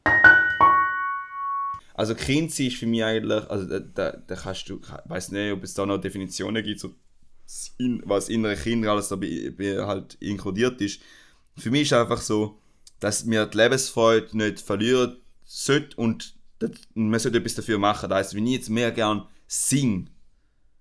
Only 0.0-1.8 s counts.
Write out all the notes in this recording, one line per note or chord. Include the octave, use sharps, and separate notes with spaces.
A#6
F#6
C#6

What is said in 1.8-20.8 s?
Also, Kind sein ist für mich eigentlich, also, da, da, da kannst du, ich weiß nicht, ob es da noch Definitionen gibt, so, was innere Kinder alles da halt inkludiert ist. Für mich ist einfach so, dass mir die Lebensfreude nicht verlieren sollte und man sollte etwas dafür machen. Das heisst, wenn ich jetzt mehr gern sing,